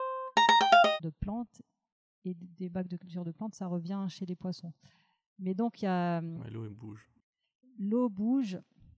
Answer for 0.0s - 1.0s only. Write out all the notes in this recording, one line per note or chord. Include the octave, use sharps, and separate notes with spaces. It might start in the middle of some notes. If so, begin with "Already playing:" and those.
Already playing: C5
A#5
A#5
G5
F5
D#5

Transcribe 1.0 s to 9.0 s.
de plantes et des bacs de culture de plantes, ça revient chez les poissons. Mais donc il y a, l'eau bouge. L'eau bouge.